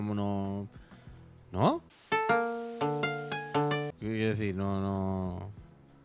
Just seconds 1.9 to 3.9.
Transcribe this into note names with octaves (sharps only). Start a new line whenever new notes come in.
A4
A#3
D3
F5
G#5
D3
D5